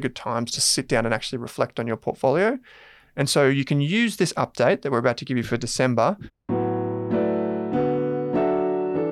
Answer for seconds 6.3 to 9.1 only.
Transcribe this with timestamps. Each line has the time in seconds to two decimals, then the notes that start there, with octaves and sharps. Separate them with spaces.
6.49 A2 F#3 B3
7.10 F#3 A3 E4 B4 D5
7.72 D3 B3 F#4
8.33 F#3 D4 F#4 A4 E5
8.94 E3 D4 A4